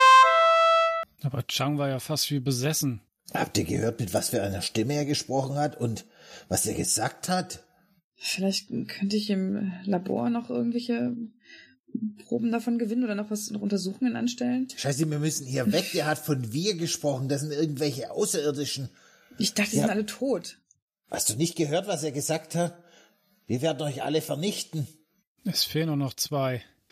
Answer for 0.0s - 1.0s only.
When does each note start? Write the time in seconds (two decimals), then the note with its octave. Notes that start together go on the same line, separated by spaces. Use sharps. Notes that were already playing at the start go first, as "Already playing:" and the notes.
Already playing: C5
0.24 E5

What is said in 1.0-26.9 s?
Aber Chang war ja fast wie besessen. habt ihr gehört, mit was für einer Stimme er gesprochen hat und was er gesagt hat? Vielleicht könnte ich im Labor noch irgendwelche Proben davon gewinnen oder noch was noch Untersuchungen anstellen. Scheiße, wir müssen hier weg. Der hat von wir gesprochen. Das sind irgendwelche Außerirdischen. Ich dachte, die Ja. sind alle tot. Hast du nicht gehört, was er gesagt hat? Wir werden euch alle vernichten. Es fehlen nur noch zwei.